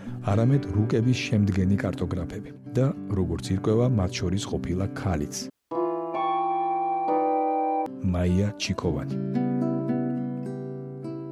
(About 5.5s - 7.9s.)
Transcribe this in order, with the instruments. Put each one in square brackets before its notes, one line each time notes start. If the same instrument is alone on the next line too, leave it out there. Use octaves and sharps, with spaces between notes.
[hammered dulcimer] E3 F4
[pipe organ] G5 [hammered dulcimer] A5 C#6
[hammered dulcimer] D#4 B4 D5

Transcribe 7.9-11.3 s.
მაია ჩიქოვანი.